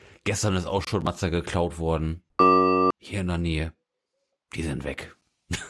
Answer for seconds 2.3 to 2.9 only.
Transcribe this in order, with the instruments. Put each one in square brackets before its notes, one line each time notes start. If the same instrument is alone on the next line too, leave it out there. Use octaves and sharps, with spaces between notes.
[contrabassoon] F#2 [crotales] D6